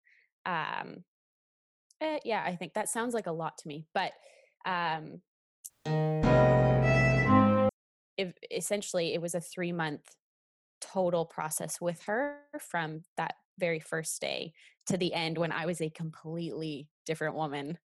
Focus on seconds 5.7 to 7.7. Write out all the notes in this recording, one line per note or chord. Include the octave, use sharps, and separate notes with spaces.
D#3
A#1 C3 G3 A3 B3 C#4 D#5
E5
G#2 C4